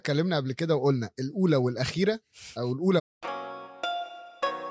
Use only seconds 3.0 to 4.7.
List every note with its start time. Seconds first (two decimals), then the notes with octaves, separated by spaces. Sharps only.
3.23 B2 F#3 A#3 C#4
3.83 F5
4.42 D#3 F#3 B3 C#5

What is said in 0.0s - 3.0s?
اتكلمنا قبل كده وقلنا الأولى والأخيرة أو الأولى